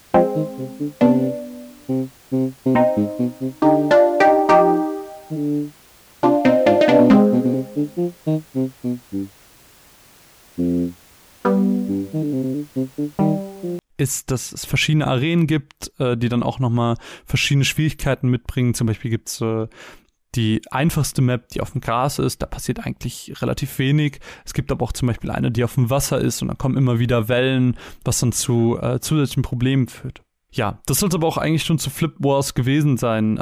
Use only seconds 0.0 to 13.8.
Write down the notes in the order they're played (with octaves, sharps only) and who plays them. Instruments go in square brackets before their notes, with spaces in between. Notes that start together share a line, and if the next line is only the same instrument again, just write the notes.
[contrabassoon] F3 [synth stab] G#3 C4
[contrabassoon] D#3
C3
D3
[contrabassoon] C3 [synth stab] B3 D4
[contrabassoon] C3
C3
C3
[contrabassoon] B2 [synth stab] C4 D#4
[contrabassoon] G#2
B2
C3
[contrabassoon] D3 [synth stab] D#4 G4
[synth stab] D4 F4
D#4 G4
[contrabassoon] F3 [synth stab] D#4 G4
[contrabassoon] D#3
D3
[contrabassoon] C3 [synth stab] D4 F4
[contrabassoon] B2 [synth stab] C4 D#4
[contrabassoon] G#2 [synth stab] D4 F4
[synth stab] D#4
[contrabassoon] C3 [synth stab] B3 D4
[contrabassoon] B2
[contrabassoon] C3 [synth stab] G#3 C4
[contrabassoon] B2
B2
C3
D3
F3
D#3
C3
B2
G2
F2
[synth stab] G3 B3
[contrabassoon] G2
D#3
D3
C3
C3
D3
C3
D3
[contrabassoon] D#3 [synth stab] G3
[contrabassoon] F3